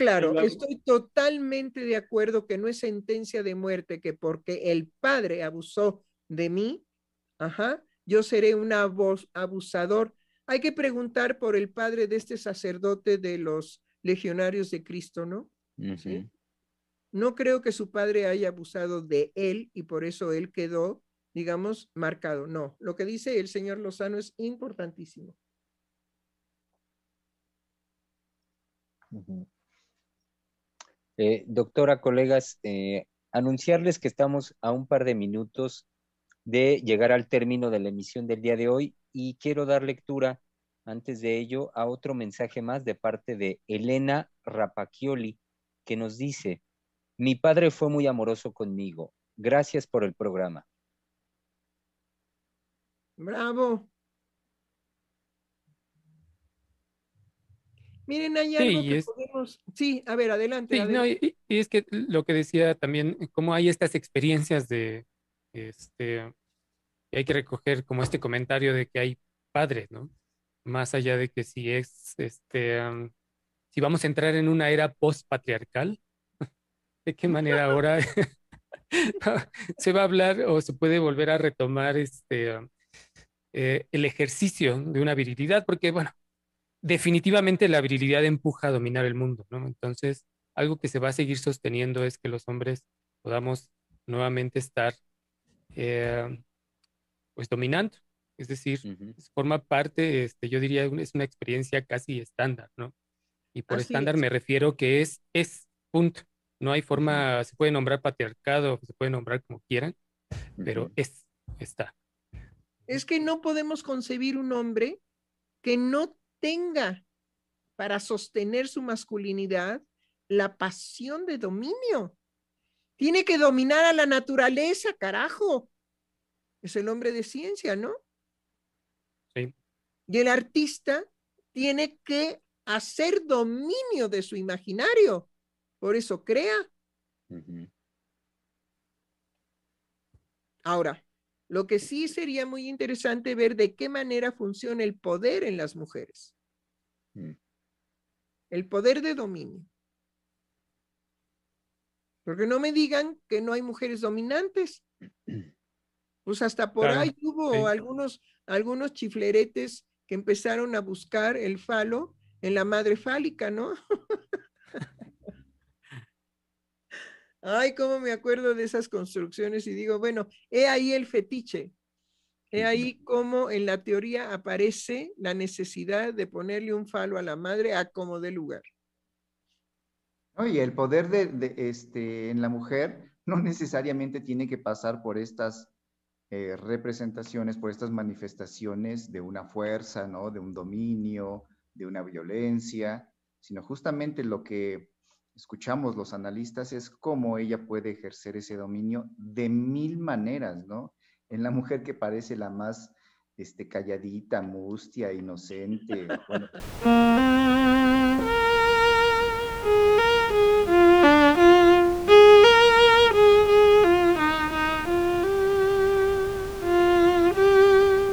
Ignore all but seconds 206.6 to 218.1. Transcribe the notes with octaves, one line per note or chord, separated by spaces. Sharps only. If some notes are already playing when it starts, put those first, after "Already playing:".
A#3
C4
A#4
G#4
A#4
G#4
F4
D4
F4
G#4
A#4
G#4
G#4
F4
D#4
D#4
F4
G4
F4
G4